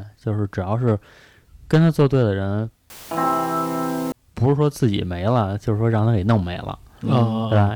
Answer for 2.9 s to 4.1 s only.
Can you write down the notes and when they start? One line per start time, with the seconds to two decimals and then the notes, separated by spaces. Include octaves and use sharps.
3.11 E3
3.17 C4
3.23 C3